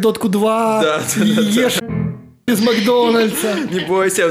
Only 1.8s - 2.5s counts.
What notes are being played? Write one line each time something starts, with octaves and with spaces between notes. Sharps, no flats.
A#3
E2 B2 G#3 A3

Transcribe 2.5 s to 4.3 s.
из Макдональдса. Не бойся,